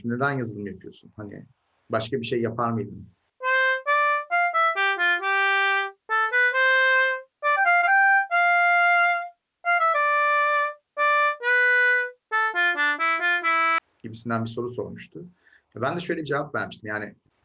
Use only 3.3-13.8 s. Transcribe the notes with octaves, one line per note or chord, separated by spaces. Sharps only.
C5
D5
F5
E5
G4
F4
G4
A4
B4
C5
D5
G5
F5
F5
G5
F5
F5
E5
D5
D5
B4
A4
F4
D4
E4
F4
E4